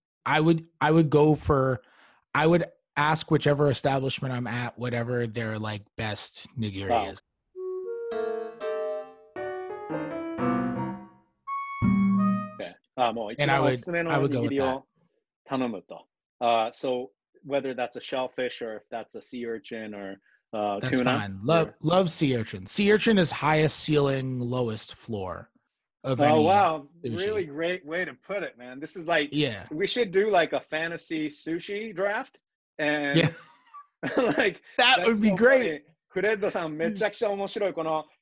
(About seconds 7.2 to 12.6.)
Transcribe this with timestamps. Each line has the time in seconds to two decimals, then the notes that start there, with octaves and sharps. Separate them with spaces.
7.56 F#4
7.85 A#4
8.12 A3 A#3 E4
8.61 C4 G4 A4 D#5
9.36 F#4 D5
9.70 G#4
9.90 D#3 D4 C5
10.11 E4
10.38 C2 A#2 B3 C4 D6 E6
10.75 C2 A#5
11.48 C#6
11.82 A#2 G3 A#3
12.19 D#5